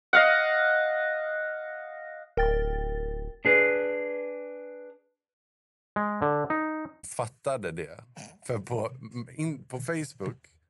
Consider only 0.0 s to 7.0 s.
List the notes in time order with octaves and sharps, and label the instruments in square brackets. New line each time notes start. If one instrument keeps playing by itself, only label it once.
[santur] D#5 F5 F#5
[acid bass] D1 [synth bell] A#4 G5 A6
[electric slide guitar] D4 G#4 B4
[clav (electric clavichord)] G#3
D3
D#4